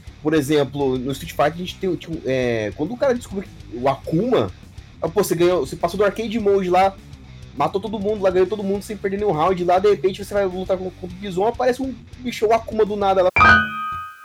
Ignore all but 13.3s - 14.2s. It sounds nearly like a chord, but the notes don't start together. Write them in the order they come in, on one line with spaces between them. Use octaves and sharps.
D7 D#6 G6 F#6